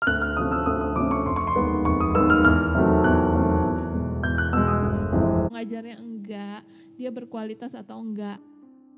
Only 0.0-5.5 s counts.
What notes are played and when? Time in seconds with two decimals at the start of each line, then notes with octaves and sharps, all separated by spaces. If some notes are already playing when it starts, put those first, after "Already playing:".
0.02 F6
0.07 D2 F#6
0.22 F6
0.36 C3 F3 A3 C#4 D#6
0.52 E6
0.66 D2 D#6
0.81 D#6
0.96 C3 F3 A3 C#4 D6
1.11 C#6
1.26 F1 C6
1.36 C#6
1.47 C6
1.56 D#2 D#3 G#3 B3
1.85 F1 C#6
2.00 D#6
2.15 D#2 D#3 G#3 B3 E6
2.30 F6
2.45 E2 F6
2.75 C3 D#3 F#3 A3
3.04 E2 F#6
3.33 C3 D#3 F#3 A3
3.63 E2
3.94 B2 G#3
4.23 E2 G6
4.38 F#6
4.53 B2 E6
4.57 G#3
4.68 D#6
4.82 G1
5.12 F2 C3 E3 G#3